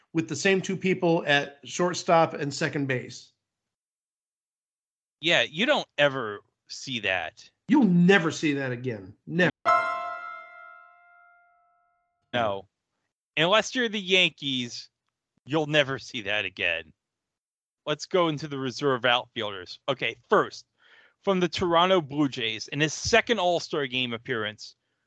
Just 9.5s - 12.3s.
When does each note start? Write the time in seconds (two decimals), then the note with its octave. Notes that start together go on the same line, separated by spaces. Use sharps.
9.66 E5 F5 C6 E6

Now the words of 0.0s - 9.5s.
with the same two people at shortstop and second base. Yeah, you don't ever see that. You'll never see that again. Never.